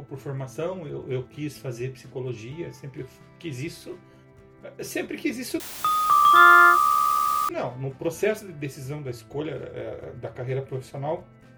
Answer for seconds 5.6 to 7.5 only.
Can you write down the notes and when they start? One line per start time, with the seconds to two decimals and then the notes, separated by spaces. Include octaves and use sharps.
5.84 D#6
6.10 D6
6.25 D6
6.35 F4 D#6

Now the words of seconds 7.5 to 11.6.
não. No processo de decisão da escolha é, da carreira profissional,